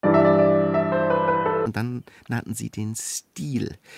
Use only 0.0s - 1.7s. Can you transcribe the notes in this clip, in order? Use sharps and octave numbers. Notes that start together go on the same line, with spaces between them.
G2 E3 G3 D5
E5
D5
D5
E5
C5
B4
B4
A4